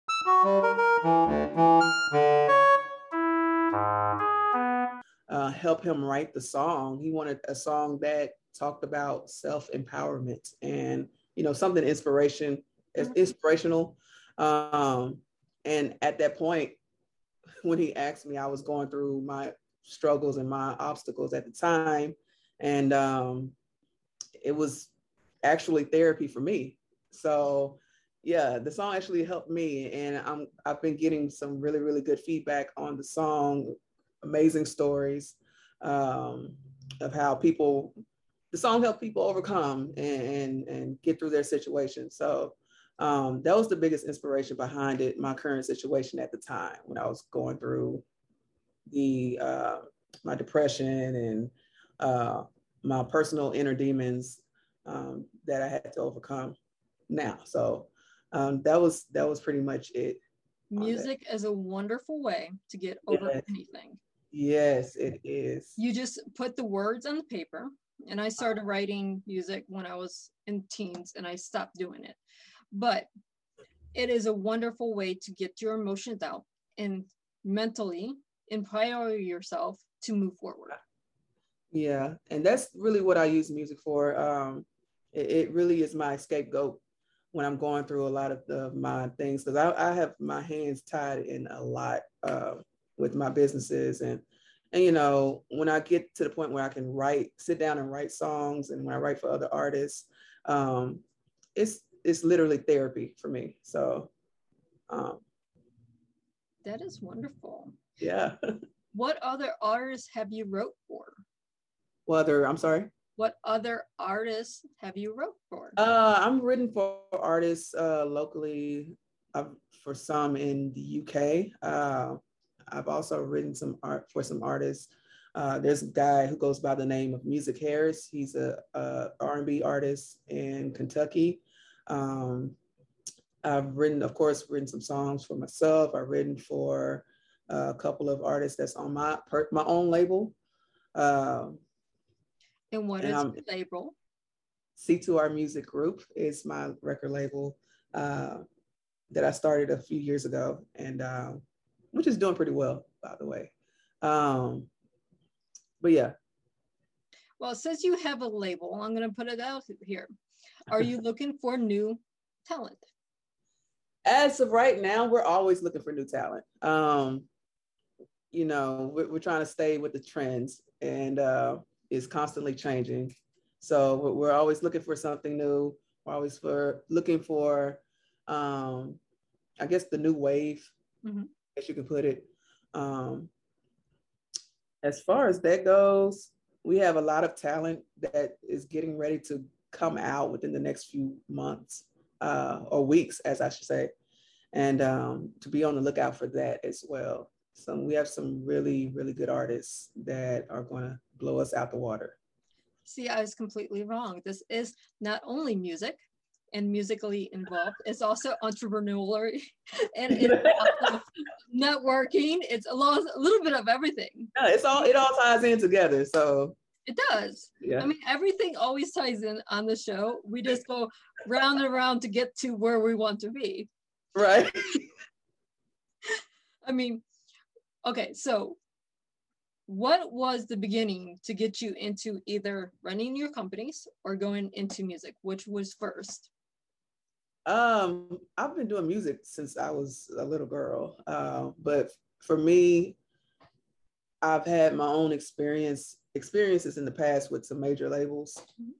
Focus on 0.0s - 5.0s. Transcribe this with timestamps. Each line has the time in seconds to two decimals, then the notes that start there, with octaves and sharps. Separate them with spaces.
0.09 E6
0.26 F#4
0.44 G3
0.63 A#4
0.77 A#4
1.04 E3
1.26 D2
1.56 E3
1.81 F6
2.13 D3
2.48 C#5
3.12 E4
3.72 G#2
4.19 G#4
4.53 B3